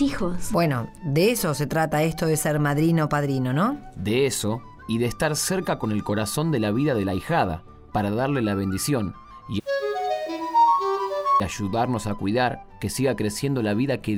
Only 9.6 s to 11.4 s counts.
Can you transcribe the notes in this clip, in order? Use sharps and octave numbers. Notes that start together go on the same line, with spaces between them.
C#5
G#4
F#5
D#5
E4
B5
A#5
C#6
G4
B5
D5
C#6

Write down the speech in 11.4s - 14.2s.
ayudarnos a cuidar que siga creciendo la vida que